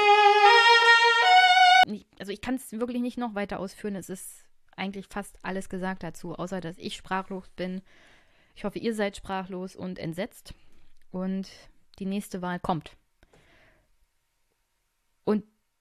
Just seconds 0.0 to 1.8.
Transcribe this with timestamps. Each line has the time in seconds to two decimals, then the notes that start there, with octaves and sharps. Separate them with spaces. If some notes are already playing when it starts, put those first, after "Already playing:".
Already playing: G#4
0.45 A#4
0.84 A#4
1.24 F#5